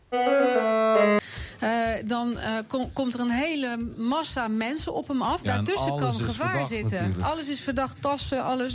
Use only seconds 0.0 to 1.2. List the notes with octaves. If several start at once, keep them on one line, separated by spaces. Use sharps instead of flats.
B3
C#4
B3
A3
G#3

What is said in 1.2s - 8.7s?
Eh, dan eh, kom- komt er een hele massa mensen op hem af. Ja, Daartussen kan gevaar verdacht zitten. natuurlijk. Alles is verdacht, tassen, alles.